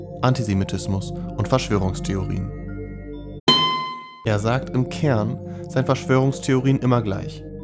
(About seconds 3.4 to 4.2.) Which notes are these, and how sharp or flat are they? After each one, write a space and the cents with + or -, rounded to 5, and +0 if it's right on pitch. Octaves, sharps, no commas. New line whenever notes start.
C6 -25